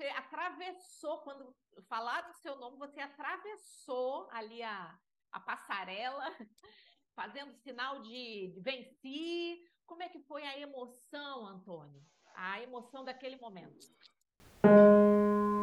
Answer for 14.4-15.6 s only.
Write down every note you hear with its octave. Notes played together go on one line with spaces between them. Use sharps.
G#3